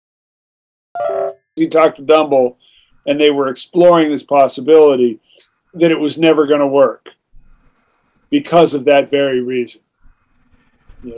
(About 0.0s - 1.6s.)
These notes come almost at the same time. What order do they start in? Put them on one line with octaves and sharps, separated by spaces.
F5 D5 E5 G4 C#5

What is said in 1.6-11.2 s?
he talked to Dumble and they were exploring this possibility that it was never going to work because of that very reason. You